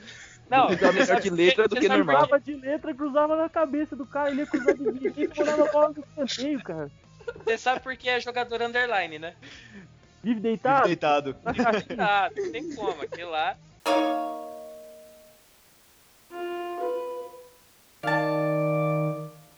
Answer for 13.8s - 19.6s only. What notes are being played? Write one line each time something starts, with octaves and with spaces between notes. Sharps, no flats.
A#3 D#4 C#5 F5
F4
B4
D#3 D5 F5 A5